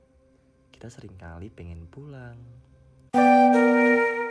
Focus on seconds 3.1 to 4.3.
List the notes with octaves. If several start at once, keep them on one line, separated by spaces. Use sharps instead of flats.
B3 D5 G5
A#4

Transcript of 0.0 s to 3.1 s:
Kita sering kali pengen pulang,